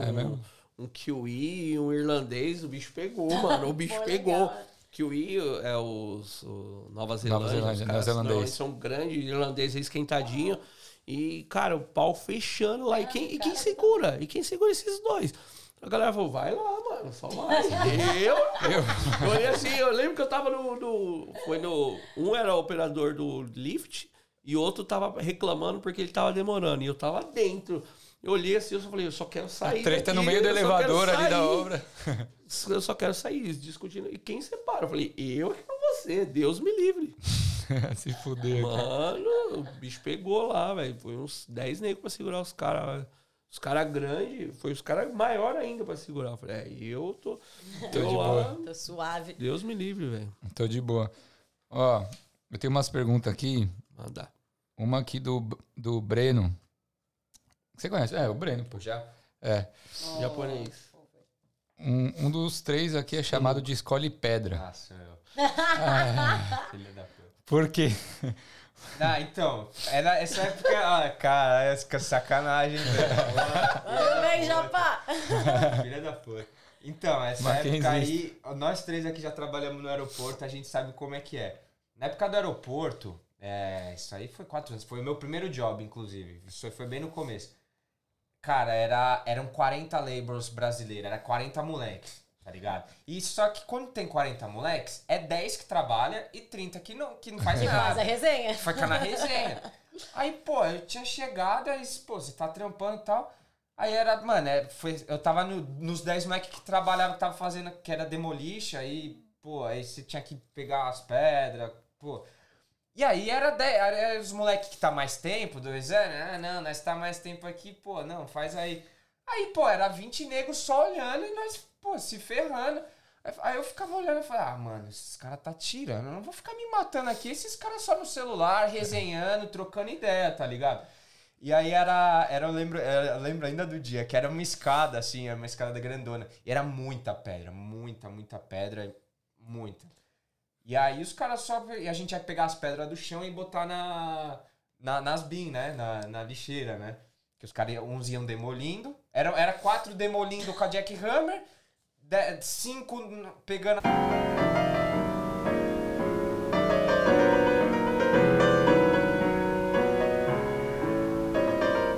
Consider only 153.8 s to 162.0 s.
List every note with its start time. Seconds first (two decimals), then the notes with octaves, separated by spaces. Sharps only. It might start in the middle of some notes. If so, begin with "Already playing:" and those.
153.84 C#2 C#3 F#3 B3 F5 G5
154.11 D#5 F5
154.37 F2 C3 D#3 D5 E5
154.55 D#5 F5
154.74 D5 E5
154.92 F#2 D#3 G3 A#3 C#4
155.45 G#2 F3 A#3 C#4 C#5 D#5
155.98 A2 F3 G#3 C#4
156.53 F#2 D#3 G#3 D5 E5
156.70 C#5 D#5
156.88 C5 D5
157.06 A#2 F#3 B3 D4 B4 C#5
157.19 A#4 C5
157.33 B4
157.47 B4
157.60 A#2 F#3 A#3 D#4
157.73 A#4
157.87 B4
158.00 A#4 C5
158.13 F2 C3 E3 G#3 B3 B4 C#5
158.40 C5 D5
158.67 G2 D#3 F#3 B3 E4 B4 C#5
158.93 B4 C#5
159.21 F#2 D#3 F#3
159.74 A#2 F#3 B3 B4 C#5
160.00 C#5 D#5
160.27 C#2 B2 G#3
160.81 A2 E3 A3 C#4
161.34 A#2 G3 C4 E4 C#5 D#5
161.47 C#5 D#5
161.61 C5 D5
161.75 A#4 C5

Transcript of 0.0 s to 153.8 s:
é mesmo? um kiwi e um irlandês, o bicho pegou, mano. O bicho pegou. Legal. Kiwi é os, o Nova Zelândia. Nova Zelândia, Nova Eles são grandes, irlandês esquentadinho. E, cara, o pau fechando lá. E quem, e quem segura? E quem segura esses dois? A galera falou, vai lá, mano, só mais. eu, eu, eu, assim, eu lembro que eu tava no, no, Foi no. Um era o operador do lift e o outro tava reclamando porque ele tava demorando. E eu tava dentro. Eu olhei assim, eu só falei, eu só quero sair. A treta daqui, no meio do elevador ali da obra. Eu só quero sair, discutindo. E quem separa? Eu falei, eu e você, Deus me livre. Se fudeu. Mano, o bicho pegou lá, velho. Foi uns 10 negros pra segurar os caras. Os caras grandes, foi os caras maior ainda pra segurar. Eu falei, é, eu tô. tô de boa. Tô suave. Deus me livre, velho. Tô de boa. Ó, eu tenho umas perguntas aqui. Manda. Uma aqui do, do Breno. Você conhece? É, o Breno, pô. Já? É. Oh. Japonês. Um, um dos três aqui é chamado de Escolhe Pedra. Ah, sou eu. ah, Filha da puta. Por quê? Ah, então, era essa época. Ah, cara, essa sacanagem, velho. Tudo bem, Japá? Filha da puta. Então, essa Mackenzie. época aí, nós três aqui já trabalhamos no aeroporto, a gente sabe como é que é. Na época do aeroporto, é, isso aí foi quatro anos, foi o meu primeiro job, inclusive. Isso foi bem no começo. Cara, era, eram 40 laborers brasileiros, era 40 moleques tá ligado? E só que quando tem 40 moleques, é 10 que trabalha e 30 que não, que não faz que nada. faz a resenha. Fica na resenha. Aí, pô, eu tinha chegado, aí, pô, você tá trampando e tal. Aí era, mano, é, foi, eu tava no, nos 10 moleques que trabalhavam, que tava fazendo, que era demolixa, aí, pô, aí você tinha que pegar as pedras, pô. E aí era, 10, era os moleques que tá mais tempo, dois anos, ah, não, nós tá mais tempo aqui, pô, não, faz aí. Aí, pô, era 20 negros só olhando e nós pô, se ferrando. Aí eu ficava olhando e falei, ah, mano, esses caras tá tirando, eu não vou ficar me matando aqui, esses caras só no celular, resenhando, trocando ideia, tá ligado? E aí era, era eu, lembro, eu lembro ainda do dia, que era uma escada, assim, uma escada grandona. E era muita pedra, muita, muita pedra, muita. E aí os caras só. E a gente ia pegar as pedras do chão e botar na, na, nas bin, né? Na, na lixeira, né? Que os caras, uns iam demolindo. Era, era quatro demolindo com a jackhammer cinco pegando